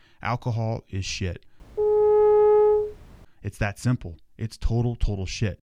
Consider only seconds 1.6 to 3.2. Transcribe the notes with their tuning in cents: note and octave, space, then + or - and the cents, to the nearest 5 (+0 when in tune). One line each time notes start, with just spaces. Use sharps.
G#4 +25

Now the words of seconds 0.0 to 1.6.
alcohol is shit.